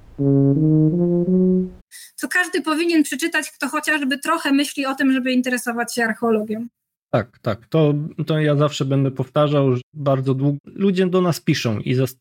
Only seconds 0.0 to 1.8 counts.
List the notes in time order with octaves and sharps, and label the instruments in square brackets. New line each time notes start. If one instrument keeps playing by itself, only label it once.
[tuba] C#3
D#3
F3
F#3